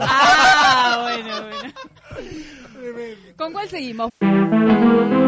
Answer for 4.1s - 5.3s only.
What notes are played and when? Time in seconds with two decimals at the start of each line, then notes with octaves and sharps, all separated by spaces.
4.21 E3 G3
4.52 A3
4.67 G#3 B3
4.81 A#3
5.11 E3 C4